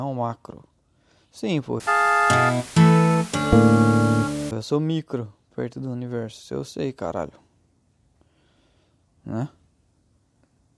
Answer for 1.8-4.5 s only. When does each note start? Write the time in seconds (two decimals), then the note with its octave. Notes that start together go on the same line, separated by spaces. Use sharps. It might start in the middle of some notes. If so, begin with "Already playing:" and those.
1.87 G#4 F5 A5
2.30 B2 E4
2.76 E3 A3 A4 B4
3.33 D2 C#4 D4
3.52 A2 A#3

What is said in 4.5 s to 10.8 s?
eu sou micro perto do universo. Eu sei, caralho. Né?